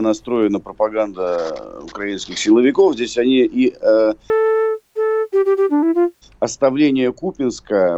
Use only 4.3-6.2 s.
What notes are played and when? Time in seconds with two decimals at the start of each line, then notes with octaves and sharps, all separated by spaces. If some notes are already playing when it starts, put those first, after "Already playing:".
Already playing: A4
4.96 A4
5.33 G4
5.46 G4
5.57 G4
5.70 D4
5.82 E4
5.95 F4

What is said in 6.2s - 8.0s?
оставление Купинска